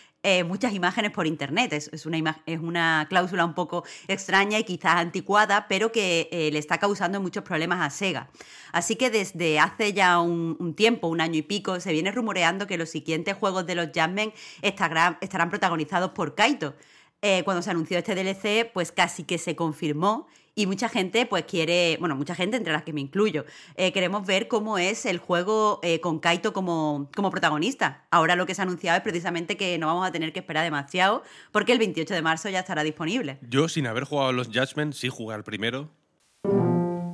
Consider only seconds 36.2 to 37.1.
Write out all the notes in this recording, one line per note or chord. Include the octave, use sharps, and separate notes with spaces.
G3
B2
F3